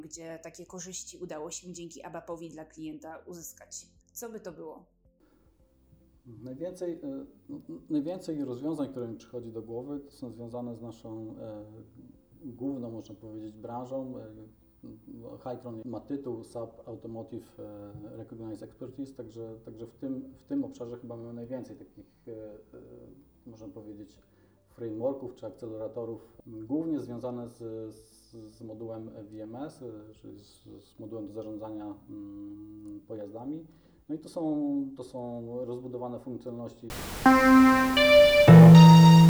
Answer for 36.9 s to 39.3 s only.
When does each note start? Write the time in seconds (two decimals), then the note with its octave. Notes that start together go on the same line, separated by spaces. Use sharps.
37.26 C4
37.97 D5
38.48 A#2 E3 A4 A#6
38.75 A#5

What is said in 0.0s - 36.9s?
gdzie takie korzyści udało się dzięki ABAP-owi dla klienta uzyskać, co by to było? Najwięcej, e, no, najwięcej rozwiązań, które mi przychodzi do głowy, to są związane z naszą e, główną, można powiedzieć, branżą. E, Hycron ma tytuł SAP Automotive e, Recognized Expertise, także, także w, tym, w tym obszarze chyba mamy najwięcej takich, e, można powiedzieć, frameworków czy akceleratorów, głównie związane z, z, z modułem VMS, czyli z, z, modułem do zarządzania mm, pojazdami. No i to są, to są rozbudowane funkcjonalności